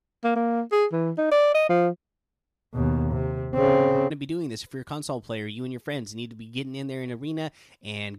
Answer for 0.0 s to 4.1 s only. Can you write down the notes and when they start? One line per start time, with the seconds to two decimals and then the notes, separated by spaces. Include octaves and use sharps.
0.24 A#3
0.36 A#3
0.72 G#4
0.92 E3
1.18 D#4
1.31 D5
1.54 D#5
1.69 F3
2.74 D#2 B2
3.13 C3
3.55 C#3 C4